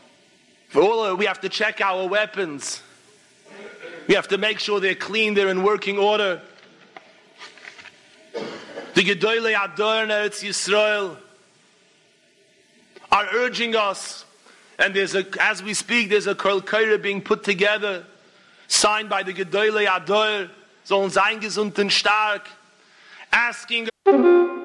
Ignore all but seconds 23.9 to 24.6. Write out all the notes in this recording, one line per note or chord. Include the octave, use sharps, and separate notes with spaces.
G4
C#4
B3
F4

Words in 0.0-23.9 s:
for all we have to check our weapons. We have to make sure they're clean, they're in working order. The Gedoyle Ador in Eretz Yisrael are urging us, and there's a, as we speak, there's a Kol being put together, signed by the Gedoyle Ador, sollen sein gesund und stark, asking